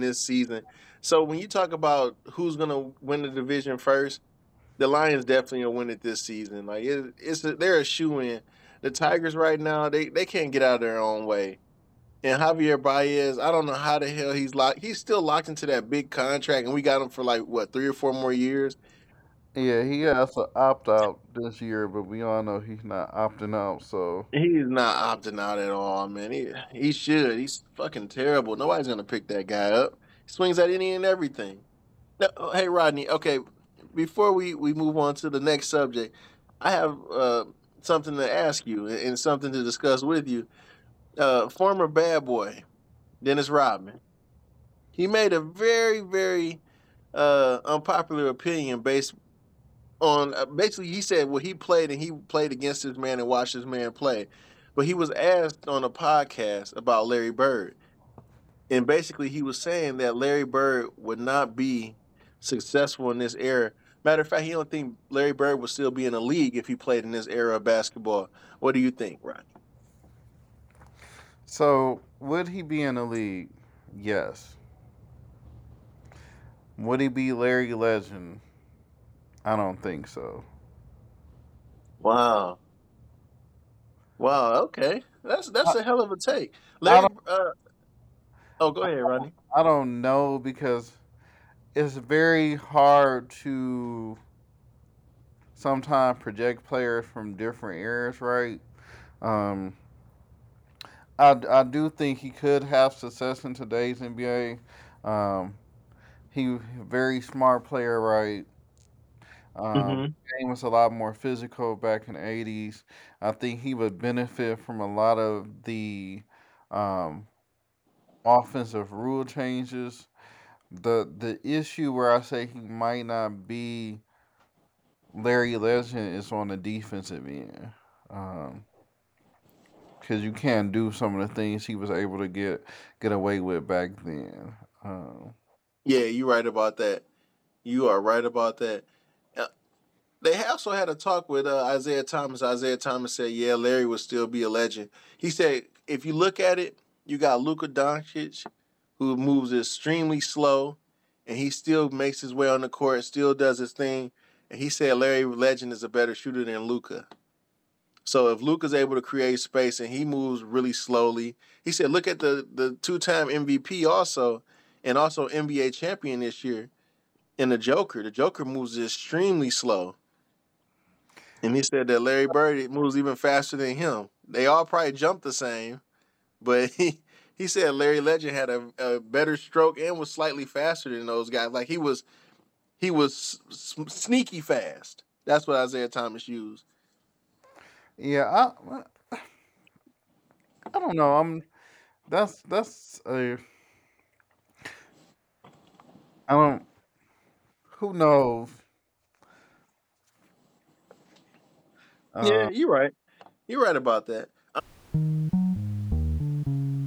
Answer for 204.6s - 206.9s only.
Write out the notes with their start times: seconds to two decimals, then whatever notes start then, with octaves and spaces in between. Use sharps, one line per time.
204.94 D#3
205.33 F#3
205.56 G#2
205.92 D#2
206.20 D3
206.46 C#3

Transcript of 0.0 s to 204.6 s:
this season. So when you talk about who's gonna win the division first, the Lions definitely will win it this season. Like it, it's a, they're a shoe in. The Tigers right now, they they can't get out of their own way. And Javier Baez, I don't know how the hell he's locked. He's still locked into that big contract, and we got him for like what three or four more years. Yeah, he has to opt out this year, but we all know he's not opting out. So He's not opting out at all, man. He he should. He's fucking terrible. Nobody's gonna pick that guy up. He swings at any and everything. Hey Rodney. Okay, before we we move on to the next subject, I have uh, something to ask you and and something to discuss with you. Uh, former bad boy Dennis Rodman. He made a very very uh, unpopular opinion based on uh, basically he said well he played and he played against this man and watched this man play but he was asked on a podcast about larry bird and basically he was saying that larry bird would not be successful in this era matter of fact he don't think larry bird would still be in the league if he played in this era of basketball what do you think Ron? so would he be in the league? Yes. Would he be Larry Legend? I don't think so. wow wow okay that's that's a hell of a take I larry don't. uh, oh go ahead ronnie I don't know because it's very hard to sometimes project players from different eras, right? Um, I, I do think he could have success in today's NBA. Um, he very smart player, right? Um, hmm game was a lot more physical back in the eighties. I think he would benefit from a lot of the um, offensive rule changes. The the issue where I say he might not be Larry Legend is on the defensive end. Um, because you can't do some of the things he was able to get get away with back then. Um, yeah you're right about that you are right about that They also had a talk with uh, Isiah Thomas. Isiah Thomas said, "Yeah, Larry would still be a legend." He said, "If you look at it, you got Luka Doncic, who moves extremely slow, and he still makes his way on the court, still does his thing." And he said Larry Legend is a better shooter than Luka. So if Luka's able to create space and he moves really slowly, he said, "Look at the the two time MVP also, and also NBA champion this year." And the Joker, the Joker moves extremely slow. And he said that Larry Bird moves even faster than him. They all probably jump the same, but he he said Larry Legend had a, a better stroke and was slightly faster than those guys. Like he was he was sneaky fast. That's what Isiah Thomas used. yeah, I I don't know. I'm that's that's a I don't who knows. Uh, Yeah, you're right. You're right about that. I